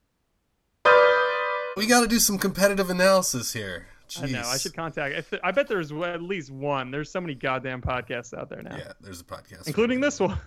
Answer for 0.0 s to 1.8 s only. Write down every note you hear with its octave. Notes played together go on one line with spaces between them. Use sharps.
B4 D5 C6 D#6 F6 G6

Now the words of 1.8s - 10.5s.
We got to do some competitive analysis here. Jeez. I know. I should contact. If, I bet there's at least one. There's so many goddamn podcasts out there now, Yeah, there's a podcast, including this one.